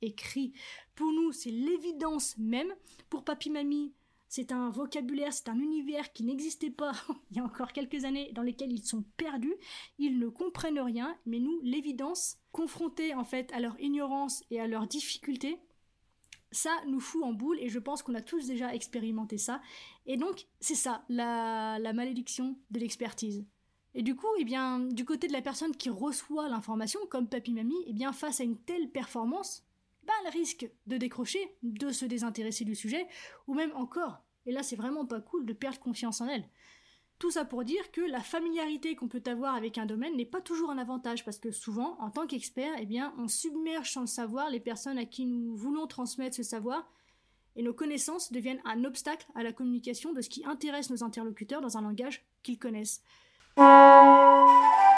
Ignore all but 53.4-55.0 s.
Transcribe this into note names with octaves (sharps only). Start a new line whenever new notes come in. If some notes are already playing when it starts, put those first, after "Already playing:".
C#4 B5
B5
A5
F#5
G5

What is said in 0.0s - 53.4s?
écrit. Pour nous, c'est l'évidence même. Pour papy mamie, c'est un vocabulaire, c'est un univers qui n'existait pas il y a encore quelques années, dans lesquels ils sont perdus, ils ne comprennent rien, mais nous, l'évidence, confrontés en fait à leur ignorance et à leurs difficultés, ça nous fout en boule et je pense qu'on a tous déjà expérimenté ça. Et donc, c'est ça, la, malédiction de l'expertise. Et du coup, eh bien, du côté de la personne qui reçoit l'information, comme papy mamie, eh bien, face à une telle performance, bah, elle risque de décrocher, de se désintéresser du sujet, ou même encore, et là c'est vraiment pas cool, de perdre confiance en elle. Tout ça pour dire que la familiarité qu'on peut avoir avec un domaine n'est pas toujours un avantage parce que souvent, en tant qu'expert, eh bien, on submerge sans le savoir les personnes à qui nous voulons transmettre ce savoir et nos connaissances deviennent un obstacle à la communication de ce qui intéresse nos interlocuteurs dans un langage qu'ils connaissent.